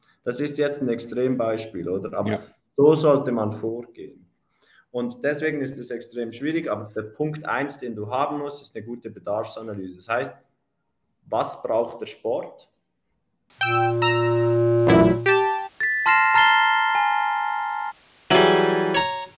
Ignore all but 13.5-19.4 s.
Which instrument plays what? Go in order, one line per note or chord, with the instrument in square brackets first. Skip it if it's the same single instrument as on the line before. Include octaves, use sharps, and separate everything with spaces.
[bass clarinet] A#2 [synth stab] G5 E6
[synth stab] A#5 E6
A1 F#2 E4
G4 A5
[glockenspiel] A6 B6
A5 C6 F6 A#6 C7 E7
A5 A#5 F6 A6 C7 G7
G#5
[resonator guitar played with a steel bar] E3 G3 [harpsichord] F#3 G#4
[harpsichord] C#5 A#5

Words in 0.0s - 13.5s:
Das ist jetzt ein Extrembeispiel, oder? Aber ja. So sollte man vorgehen. Und deswegen ist es extrem schwierig, aber der Punkt 1, den du haben musst, ist eine gute Bedarfsanalyse. Das heißt, was braucht der Sport?